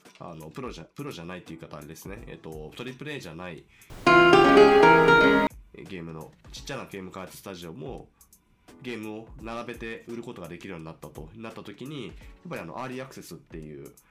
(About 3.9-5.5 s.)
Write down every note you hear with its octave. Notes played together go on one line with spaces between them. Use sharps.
E3 F4
G4
G#3 C#4
G#4
E3 A#4
A#4
G#3 C#4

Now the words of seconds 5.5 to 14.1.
ゲームのちっちゃなゲーム開発スタジオもゲームを並べて売ることができるようになったと。なった時にやっぱりあのアーリーアクセスっていう